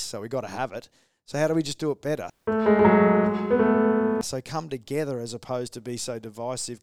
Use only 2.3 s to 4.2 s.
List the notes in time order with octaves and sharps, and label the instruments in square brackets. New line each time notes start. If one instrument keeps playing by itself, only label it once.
[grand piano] A3
G#3
G#3
F#3
B3
A3